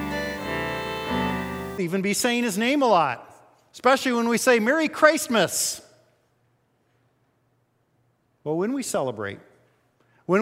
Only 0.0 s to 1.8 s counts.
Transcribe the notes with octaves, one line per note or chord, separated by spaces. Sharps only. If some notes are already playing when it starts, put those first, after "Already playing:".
Already playing: D2 D3 G3 D4
B4 D5
D2 C3 E3 G3 A4 C5
E2 C3 F#3 B3 D4
G4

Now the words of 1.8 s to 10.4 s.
even be saying his name a lot, especially when we say Merry Christmas. Well, when we celebrate, when